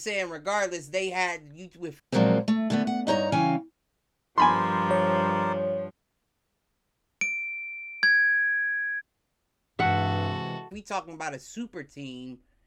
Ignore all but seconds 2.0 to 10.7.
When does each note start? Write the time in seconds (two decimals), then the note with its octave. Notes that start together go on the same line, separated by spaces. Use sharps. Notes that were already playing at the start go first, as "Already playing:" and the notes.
2.12 A#2 F3 F#3 G#3 A#3 C4
2.48 A3
2.70 D3 A3 B3
2.87 F#5
3.07 G2 D#4 C#5 A#5
3.32 C#3 E3 C#4 F5 G5 G#5
4.38 G2 F3 A#4 C5 D5 G#5 B5 C6
4.91 C#5
7.21 D7
8.03 G#6
9.79 G2 C3 E3 G#3 F#4 A4 E5 F#5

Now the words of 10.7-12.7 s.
we talking about a super team,